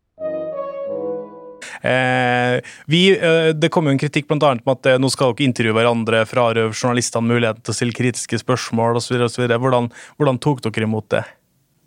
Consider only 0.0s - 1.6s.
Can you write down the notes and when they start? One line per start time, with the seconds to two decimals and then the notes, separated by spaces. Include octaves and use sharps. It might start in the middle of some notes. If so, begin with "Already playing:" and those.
0.19 F#2 E3 D#5
0.53 C#5
0.86 G#2 E3 B4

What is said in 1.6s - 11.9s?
Eh, vi, det kom jo en kritikk annet med at nå skal dere intervjue hverandre, frarøve journalistene muligheten til å stille kritiske spørsmål osv. Hvordan, hvordan tok dere imot det?